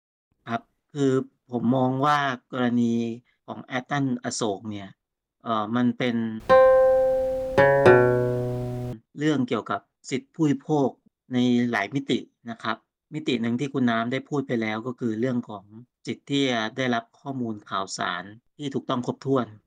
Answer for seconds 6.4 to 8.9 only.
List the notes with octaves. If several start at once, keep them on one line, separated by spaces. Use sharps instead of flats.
C4
C#3
B2